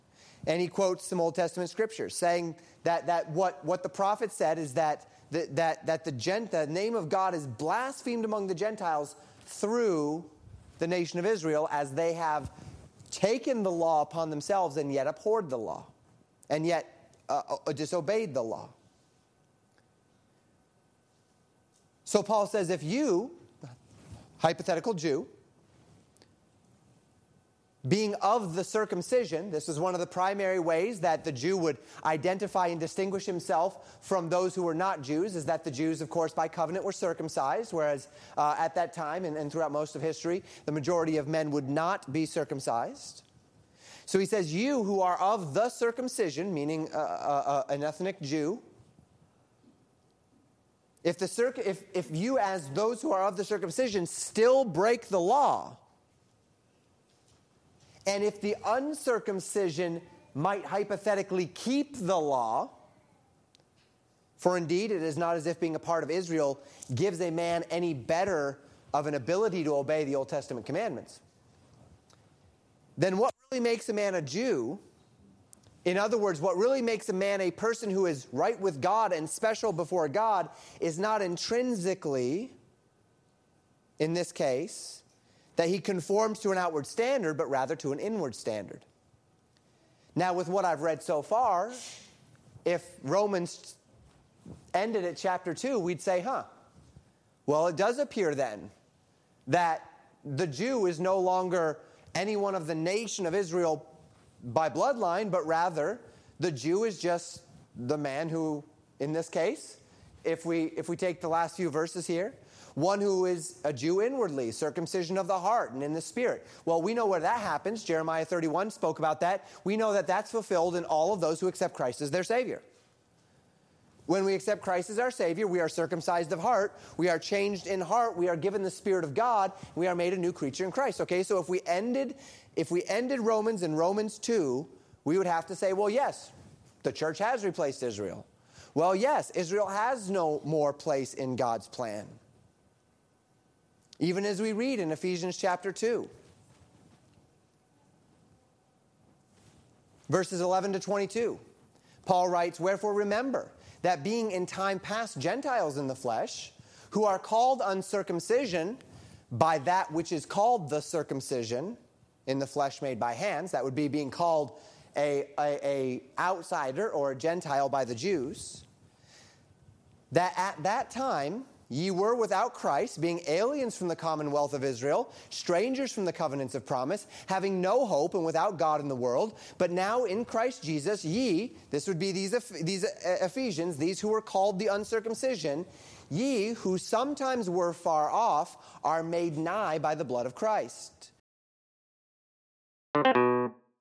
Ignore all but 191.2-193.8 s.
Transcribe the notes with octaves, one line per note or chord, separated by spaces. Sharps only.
D3
C4
B2